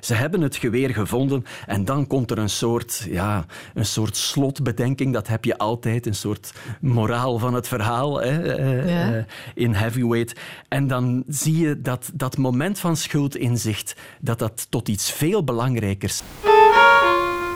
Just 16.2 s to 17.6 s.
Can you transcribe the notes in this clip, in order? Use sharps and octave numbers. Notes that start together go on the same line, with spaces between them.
G#4 A4
A#4 C#5
F4